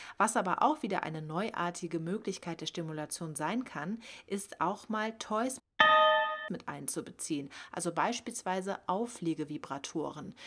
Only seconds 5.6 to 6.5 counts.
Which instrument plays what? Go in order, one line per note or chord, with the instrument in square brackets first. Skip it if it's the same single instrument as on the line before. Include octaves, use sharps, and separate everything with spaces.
[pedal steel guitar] D#5 A5